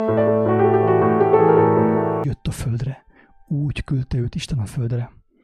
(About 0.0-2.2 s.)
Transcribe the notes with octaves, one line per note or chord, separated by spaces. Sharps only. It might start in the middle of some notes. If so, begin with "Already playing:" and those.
Already playing: A3 E5
A2
D5
A3
A2 F#4
A3 G4
G4
E3
F#4
A2 F#4
A3 G4
A4
E3 G#4
A#4
A2 A4
A2
A3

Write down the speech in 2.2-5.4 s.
jött a földre, úgy küldte őt Isten a földre,